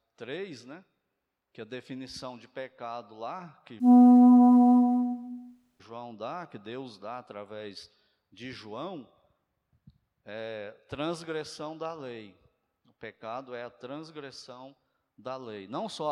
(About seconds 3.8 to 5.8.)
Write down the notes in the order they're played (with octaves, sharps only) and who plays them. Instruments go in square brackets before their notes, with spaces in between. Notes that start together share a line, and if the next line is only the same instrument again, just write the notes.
[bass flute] B3